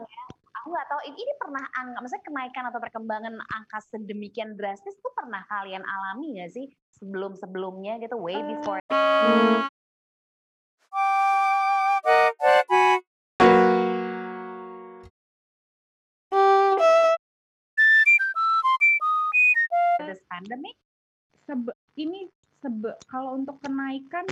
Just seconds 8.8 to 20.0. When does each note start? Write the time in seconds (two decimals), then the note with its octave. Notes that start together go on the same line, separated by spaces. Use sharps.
8.91 C#4 D#5
9.22 A3 A#3 E4
10.94 G5 D6
12.04 A#4 D#5 F#5 D6
12.41 C5 D5 F#5 A5
12.68 F#4 G#5 B5
13.40 F#3 A#3 F#4 B4
16.34 G4
16.80 E5
17.78 A6
18.06 D7
18.19 G6
18.35 E6
18.64 C6
18.81 D7
19.01 D#6
19.33 D#7
19.55 A#6
19.71 F5